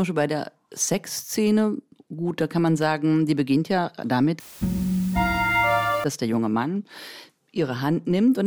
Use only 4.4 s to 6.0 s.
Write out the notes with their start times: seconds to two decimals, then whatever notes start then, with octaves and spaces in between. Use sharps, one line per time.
4.61 A2 F#3
5.16 A2 D#4 F5 A#5
5.64 D5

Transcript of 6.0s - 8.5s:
dass der junge Mann ihre Hand nimmt und